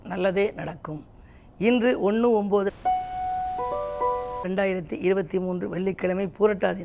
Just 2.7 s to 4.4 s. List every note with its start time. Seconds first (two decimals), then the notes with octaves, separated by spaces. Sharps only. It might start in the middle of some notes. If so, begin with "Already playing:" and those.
2.85 F#5
3.58 B4
3.71 D5
4.01 B4